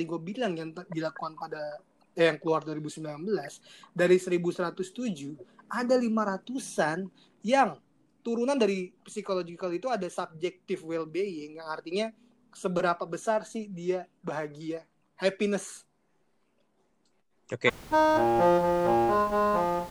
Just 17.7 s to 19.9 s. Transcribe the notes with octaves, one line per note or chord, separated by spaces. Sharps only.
D#4
A#2
F3
F3
A#2
G#3
G#3
F3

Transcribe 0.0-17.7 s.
gue bilang yang dilakukan pada eh, yang keluar 2019 dari 1107 ada 500-an yang turunan dari psychological itu ada subjective well-being yang artinya seberapa besar sih dia bahagia, happiness. Oke.